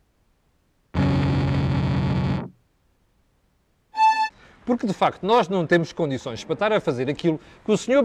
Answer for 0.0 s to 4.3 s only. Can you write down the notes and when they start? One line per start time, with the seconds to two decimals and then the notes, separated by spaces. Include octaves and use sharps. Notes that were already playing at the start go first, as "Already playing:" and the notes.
0.95 E1 B1 F#2 C#3
3.98 A5